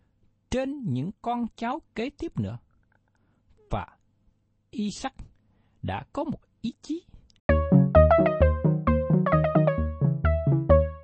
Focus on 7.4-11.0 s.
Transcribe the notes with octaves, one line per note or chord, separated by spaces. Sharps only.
D#2 C#5
C#3 F#3
D#2 D#5
E5
D#3 F#3
D#5
D#2 C5
D#3 F#3
D#2 C5
D#3 F#3
C#5
D#2 D#5
D#5
D#3 F#3 D#5
C#5
D#2
C#3 E3
D#2 E5
C#3 E3
D#2 C#5